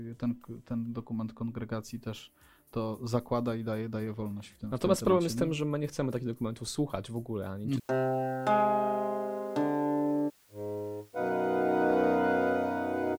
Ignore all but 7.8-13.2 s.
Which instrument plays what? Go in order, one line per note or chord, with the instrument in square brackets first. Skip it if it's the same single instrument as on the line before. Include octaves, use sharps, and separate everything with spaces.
[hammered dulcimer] C3
G#3
D3
[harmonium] G#2
F#2 B2 D#4 B4 F5 F#5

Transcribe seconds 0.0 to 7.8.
ten, ten dokument kongregacji też to zakłada i daje, daje wolność w tym Natomiast w tym problem jest temacie. tym, że my nie chcemy takich dokumentów słuchać w ogóle, ani Mhm.